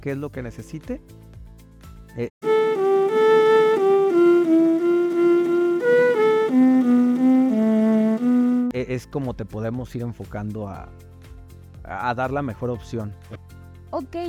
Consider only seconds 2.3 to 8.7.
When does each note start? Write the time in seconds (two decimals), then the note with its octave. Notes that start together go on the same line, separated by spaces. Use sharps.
2.45 A4
2.79 G4
3.12 A4
3.80 G4
4.14 F4
4.48 E4
4.82 F4
5.16 F4
5.50 F4
5.84 B4
6.18 A4
6.52 C4
6.85 B3
7.20 C4
7.53 A3
8.21 B3